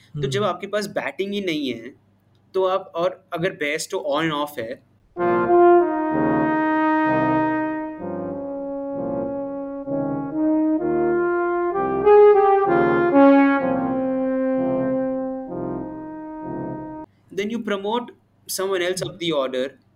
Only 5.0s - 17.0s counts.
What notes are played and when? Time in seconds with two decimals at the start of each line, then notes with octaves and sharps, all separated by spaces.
5.17 C2 A#2 F3 F4
5.48 F4
5.80 D#4
6.11 D#2 C#3 F3
7.04 C2 C3 D#3
7.98 G2 F3 C#4
8.92 C2 A#2 F3
9.85 C#2 C3 D#3 C#4
10.33 D#4
10.79 D#2 D#3 F4
11.73 C2 C3 F3 G4
12.04 G#4
12.35 G4
12.66 D#2 C#3 F3 F4
13.13 C#4
13.60 C2 A#2 F3 C4
14.54 C#2 C3 F3
15.47 C2 C3 F3 D#4
16.41 C#2 C3 F3